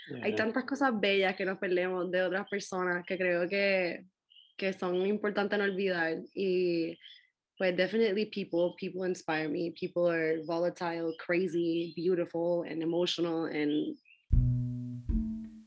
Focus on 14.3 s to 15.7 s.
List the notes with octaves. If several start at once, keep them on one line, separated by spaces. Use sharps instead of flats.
B2
A3 D#4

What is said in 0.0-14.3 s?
hay Yeah. tantas cosas bellas que nos perdemos de otras personas que creo que, que son importantes no olvidar. Y pues definitely people, people inspire me. People are volatile, crazy, beautiful and emotional and